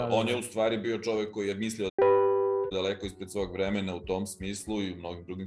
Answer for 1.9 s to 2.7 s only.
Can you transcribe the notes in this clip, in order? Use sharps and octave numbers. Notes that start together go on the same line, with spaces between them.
G4 B4